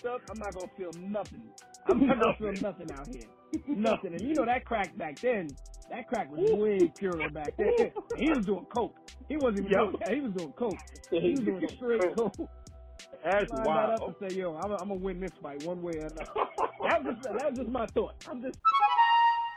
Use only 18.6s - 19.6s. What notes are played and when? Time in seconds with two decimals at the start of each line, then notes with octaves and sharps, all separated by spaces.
18.65 E6
18.73 C#6
18.81 G#5
18.89 B5
18.97 A#5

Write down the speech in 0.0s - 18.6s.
up. I'm not gonna feel nothing. I'm not gonna feel nothing out here. Nothing. And you know that crack back then. That crack was way purer back then. He was doing coke. He wasn't even Yo. doing. He was doing coke. He was doing straight coke. That's Line that up and say, yo, I'm, I'm gonna win this fight one way or another. That was just that was just my thought. I'm just